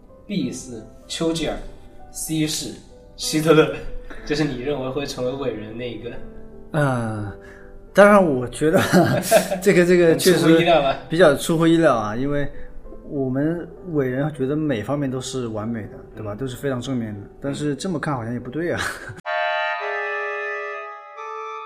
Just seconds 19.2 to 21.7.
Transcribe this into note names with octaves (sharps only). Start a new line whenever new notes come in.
D#5 F5 G5 A5 B5 C#6
G#4 D5 E5 D#6
A4 D6 D#6